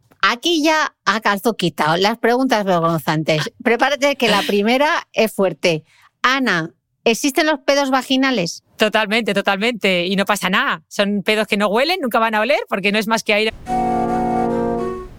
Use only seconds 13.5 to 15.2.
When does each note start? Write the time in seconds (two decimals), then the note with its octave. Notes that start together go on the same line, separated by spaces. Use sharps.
13.67 C#3 F3 A#3 F#5
14.08 F#5
14.50 C5
14.77 F#4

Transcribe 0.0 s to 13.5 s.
aquí ya a calzo quitado. Las preguntas vergonzantes. Prepárate que la primera es fuerte. Ana, ¿existen los pedos vaginales? Totalmente, totalmente. Y no pasa nada. Son pedos que no huelen, nunca van a oler, porque no es más que aire